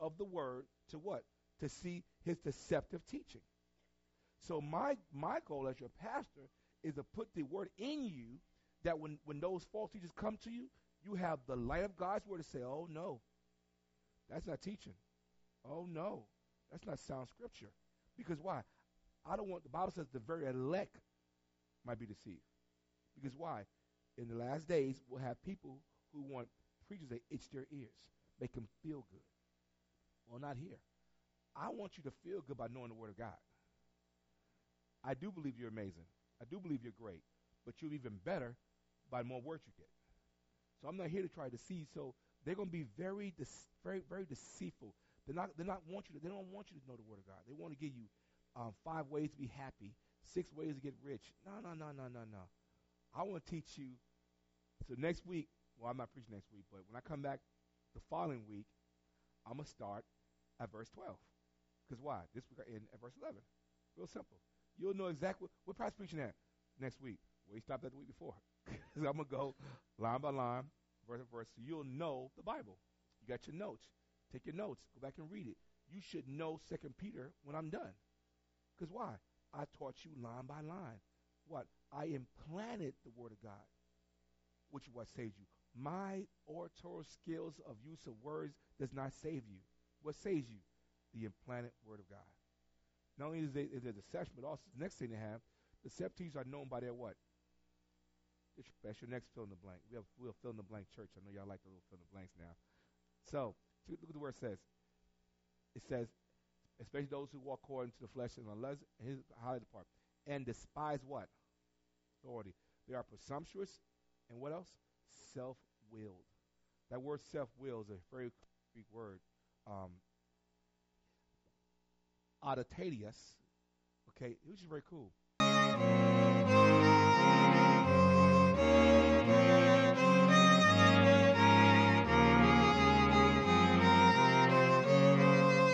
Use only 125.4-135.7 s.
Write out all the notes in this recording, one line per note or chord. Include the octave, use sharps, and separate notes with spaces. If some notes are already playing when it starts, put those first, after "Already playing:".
Already playing: C#3 G#3 C#4 D#5
A#2 F#3 C4 C#5
G#2 D#3 G#3 C4 C5
A#4
C#3 F3 G#3 C4
A#4
F#2 C#3 F#3 C5
D#2 D#3 A#3 C#4 C#5
A#2 F3 C4 C#5
C#3 F#3 C4 C5
D#5
G#2 F#3 A#3 C#4
C#5
G#2 F3 G#3 C#4 A#4
D#2 C#3 F3 A#3 A#4
G#4
D#2 C#3 G#3 C#4
G#4
F#2 F3 G#3 C4 G#4
A#4
C3 F3 C4
C5
C#3 F#3 A#3 C#5
C5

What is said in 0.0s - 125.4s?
of the Word to what? To see his deceptive teaching. So my, my goal as your pastor is to put the Word in you that when, when those false teachers come to you, you have the light of God's word to say, oh, no, that's not teaching. Oh, no, that's not sound scripture. Because why? I don't want, the Bible says the very elect might be deceived. Because why? In the last days, we'll have people who want preachers that itch their ears, make them feel good. Well, not here. I want you to feel good by knowing the Word of God. I do believe you're amazing. I do believe you're great. But you're even better by more words you get. So I'm not here to try to see. So they're going to be very, very, very deceitful. They're not. They're not want you. To, they don't want you to know the word of God. They want to give you um, five ways to be happy, six ways to get rich. No, no, no, no, no, no. I want to teach you. So next week, well, I'm not preaching next week, but when I come back the following week, I'm gonna start at verse 12. Because why? This week in at verse 11. Real simple. You'll know exactly what, Pastor preaching at next week. Where he stopped at the week before. Because I'm gonna go line by line, verse by verse, you'll know the Bible. You got your notes. Take your notes. Go back and read it. You should know Second Peter when I'm done. Because why? I taught you line by line. What? I implanted the Word of God, which is what saves you. My oratorial skills of use of words does not save you. What saves you? The implanted Word of God. Not only is there, is there deception, but also the next thing they have, the Septies are known by their what? That's your next fill in the blank. We have we'll fill in the blank church. I know y'all like the little fill in the blanks now. So look at the word says. It says, especially those who walk according to the flesh and unless his highlighted part. And despise what? Authority. They are presumptuous and what else? Self willed. That word self willed is a very Greek word. Um okay, which is very cool.